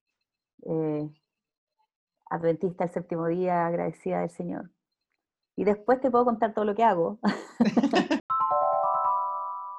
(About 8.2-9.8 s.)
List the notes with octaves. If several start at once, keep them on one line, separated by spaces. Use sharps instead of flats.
C6 E6
A5 C6
D5 F#5
E5 G5
E5 G5
B5 D6
C6 E6
B5 D6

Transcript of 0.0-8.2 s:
eh, adventista el séptimo día, agradecida del Señor. Y después te puedo contar todo lo que hago,